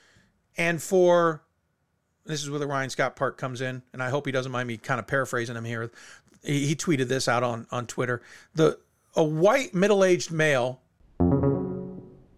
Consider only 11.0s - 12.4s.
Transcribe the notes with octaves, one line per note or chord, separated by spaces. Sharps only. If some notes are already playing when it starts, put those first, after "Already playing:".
F2
C#3
C#3
F#3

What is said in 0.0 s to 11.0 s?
And for this is where the Ryan Scott part comes in, and I hope he doesn't mind me kind of paraphrasing him here. He, he tweeted this out on on Twitter. The a white middle aged male